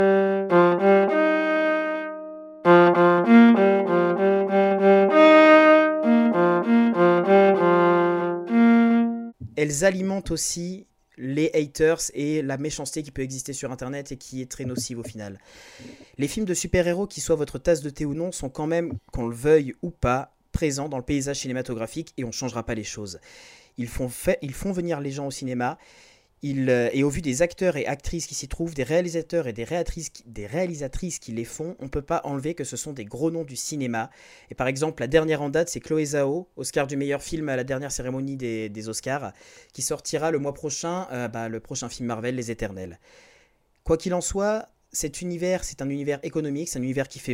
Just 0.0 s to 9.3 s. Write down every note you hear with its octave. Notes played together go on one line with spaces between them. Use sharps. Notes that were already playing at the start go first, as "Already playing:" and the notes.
Already playing: G3
F3
G3
D#4
F3
F3
A#3
G3
F3
G3
G3
G3
D#4
A#3
F3
A#3
F3
G3
F3
A#3